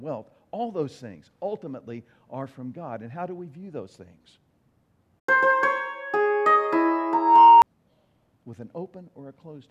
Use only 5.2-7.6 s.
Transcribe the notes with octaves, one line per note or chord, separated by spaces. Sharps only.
C5
C5
C#5
G#4
D#5
E4
A#5
C6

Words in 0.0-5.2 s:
wealth, all those things ultimately are from God. And how do we view those things?